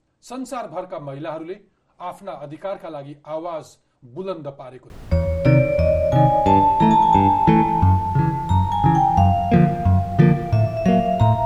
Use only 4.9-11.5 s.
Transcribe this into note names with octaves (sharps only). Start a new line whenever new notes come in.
E2 C#5
C3 D#3 D5
E2 D#5
C3 D#3 G#5
G2 A5
E3 A3 A#5
A5
G#5
G2 A5
E3 A3
F#2
C#3 E3
F#2 A#5
G#5
C#3 E3
G5
F#2 F5
D3 F3 A#3
F#2
D3 F3 A#3
A2 E5
E5
F#3 A#3 F5
A2 A#5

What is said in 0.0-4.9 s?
संसारभरका महिलाहरूले आफ्ना अधिकारका लागि आवाज बुलन्द पारेको